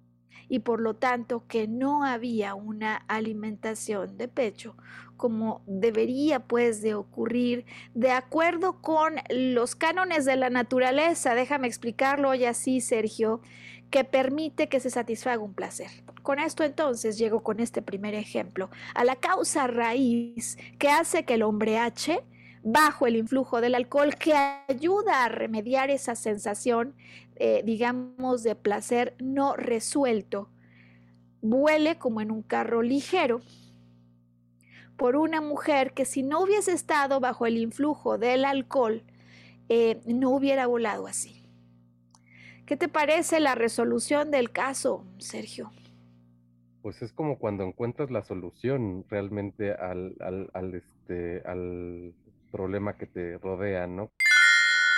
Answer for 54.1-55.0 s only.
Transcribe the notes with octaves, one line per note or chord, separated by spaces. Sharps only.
C7
A6
F#6
F6
A#6